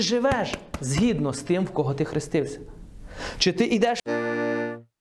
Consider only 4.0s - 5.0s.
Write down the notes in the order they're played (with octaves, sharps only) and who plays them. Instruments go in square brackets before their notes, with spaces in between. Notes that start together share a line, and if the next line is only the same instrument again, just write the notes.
[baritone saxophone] A#2 [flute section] D4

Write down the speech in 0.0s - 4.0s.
живеш згідно з тим, в кого ти хрестився? Чи ти йдеш